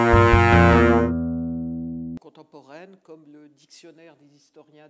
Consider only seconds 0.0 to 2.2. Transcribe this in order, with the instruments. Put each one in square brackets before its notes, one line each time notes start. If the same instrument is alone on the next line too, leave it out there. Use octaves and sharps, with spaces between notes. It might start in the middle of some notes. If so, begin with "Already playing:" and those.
Already playing: [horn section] A#2
[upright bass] G2
F#2
F2
E2